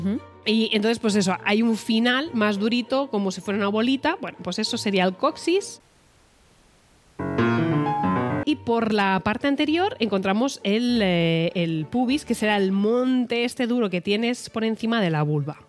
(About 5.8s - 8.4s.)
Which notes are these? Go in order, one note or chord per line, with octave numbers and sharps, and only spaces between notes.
F#1
A#2
E3
D3
G#5
F#2
B2
G1